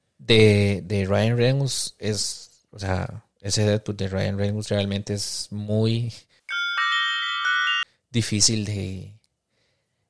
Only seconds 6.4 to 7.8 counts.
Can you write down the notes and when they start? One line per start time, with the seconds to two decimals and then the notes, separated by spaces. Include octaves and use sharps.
6.49 F6 G6 C#7
6.77 D6 E6 F6 G6 A#6 C#7
6.92 A#6 G7
7.22 B6
7.45 F#6 C#7
7.67 F7